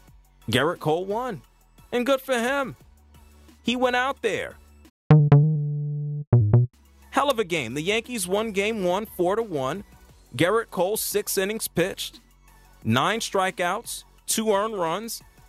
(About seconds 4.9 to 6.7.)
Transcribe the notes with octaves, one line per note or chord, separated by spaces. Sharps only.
D#3
D3
D3
D#3
D3
B2
G#2
B2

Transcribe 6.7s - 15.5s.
Hell of a game. The Yankees won game one, four to one. Gerrit Cole, six innings pitched, nine strikeouts, two earned runs.